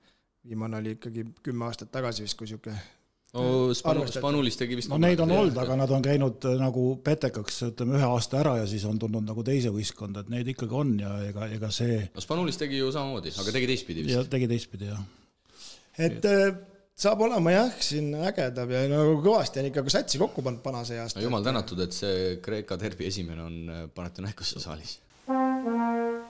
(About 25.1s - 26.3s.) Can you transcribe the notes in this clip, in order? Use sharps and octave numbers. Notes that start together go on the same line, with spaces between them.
C4
A#3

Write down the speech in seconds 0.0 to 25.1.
viimane oli ikkagi kümme aastat tagasi vist, kui niisugune no Spanu-, Spanulis tegi vist no neid on olnud, aga nad on käinud äh, nagu petekaks, ütleme ühe aasta ära ja siis on tulnud nagu teise võistkonda, et neid ikkagi on ja ega, ega see no Spanulis tegi ju samamoodi, aga tegi teistpidi vist. jah, tegi teistpidi, jah. et äh, saab olema jah, siin ägedam ja nagu kõvasti on ikka satsi kokku pannud Pana see aasta. no jumal tänatud, et see Kreeka derbi esimene on äh, Panathinaikose saalis.